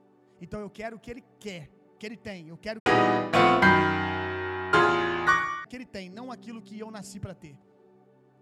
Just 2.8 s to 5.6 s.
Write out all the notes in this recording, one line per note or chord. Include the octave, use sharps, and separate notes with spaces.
A#2 E3 G3 B3 D#4 G#4
A#1 A3 B3 C4 F4 C#7
F#2 D#3 B5 G6 C7
A1 E2 F4 G#4 C6 F6
C#6 D6 F#6 A#6